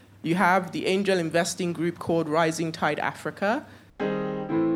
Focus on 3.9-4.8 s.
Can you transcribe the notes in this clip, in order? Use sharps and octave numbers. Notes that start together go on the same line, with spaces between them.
D#3 G3 C4 D#4 G#4
A2 E3 A3 C4 E4